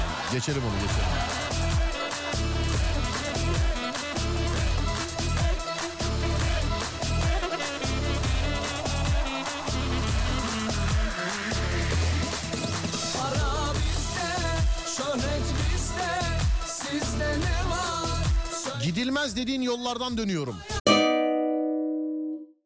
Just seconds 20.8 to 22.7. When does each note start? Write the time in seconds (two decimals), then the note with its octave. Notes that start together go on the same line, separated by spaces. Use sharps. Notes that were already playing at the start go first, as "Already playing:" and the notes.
20.87 B3 D#4 D5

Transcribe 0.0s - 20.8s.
Geçelim onu geçelim. Gidilmez dediğin yollardan dönüyorum.